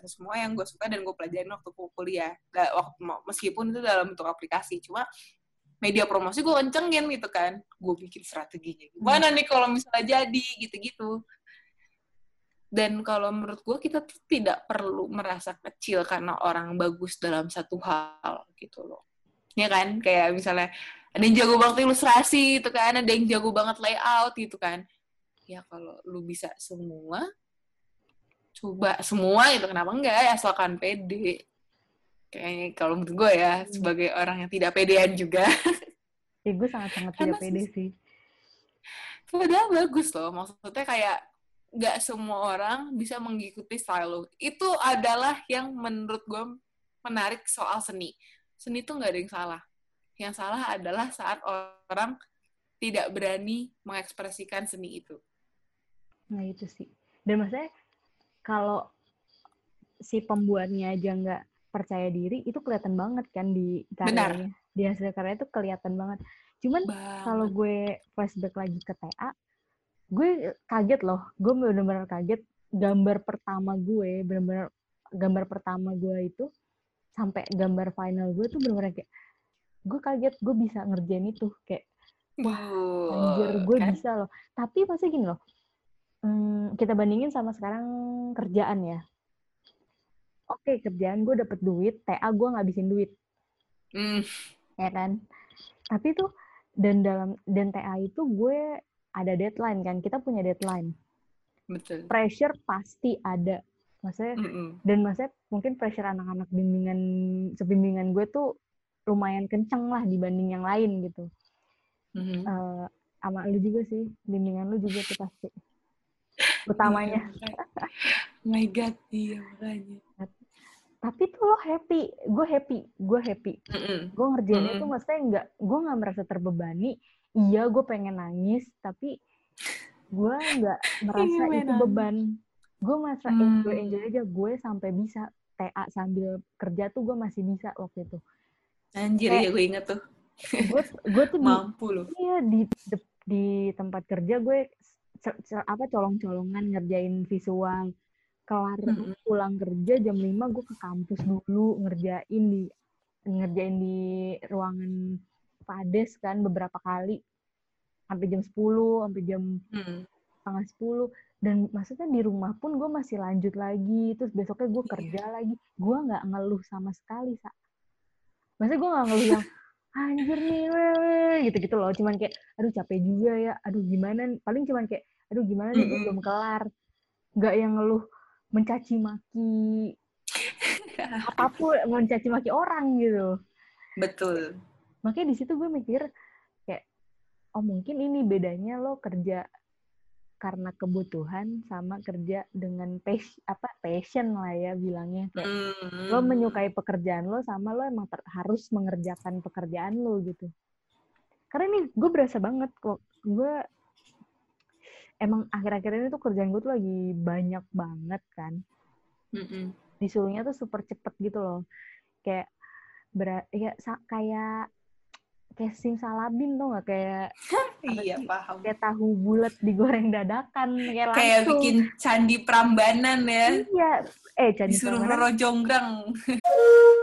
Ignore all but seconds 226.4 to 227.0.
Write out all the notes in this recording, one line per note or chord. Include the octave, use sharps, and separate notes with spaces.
F5
C#5
A#4